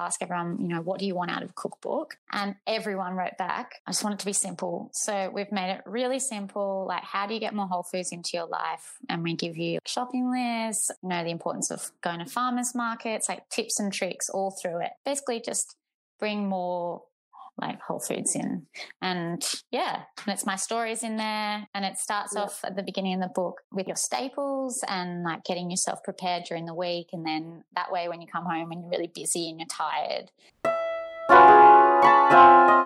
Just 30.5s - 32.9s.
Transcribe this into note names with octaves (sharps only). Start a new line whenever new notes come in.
E5
C#4 F4 F#4 B4
G#4
A5 B5 C#6
C4 F4 E5 G#5
D#5